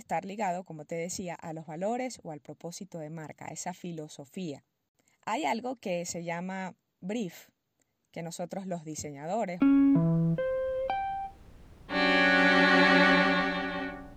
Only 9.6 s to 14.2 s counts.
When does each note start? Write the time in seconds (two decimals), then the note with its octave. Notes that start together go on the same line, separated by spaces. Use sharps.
9.62 C#4
9.95 E3
10.38 C5
10.90 G5
11.92 F#3 C#4 D4 F#4 G4